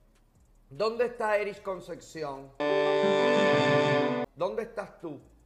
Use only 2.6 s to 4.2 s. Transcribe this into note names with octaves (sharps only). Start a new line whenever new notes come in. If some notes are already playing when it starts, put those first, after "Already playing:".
Already playing: D3
G4
G4
G3
B3
G3
C3
C3
C3
B3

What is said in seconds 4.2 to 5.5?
¿Dónde estás tú?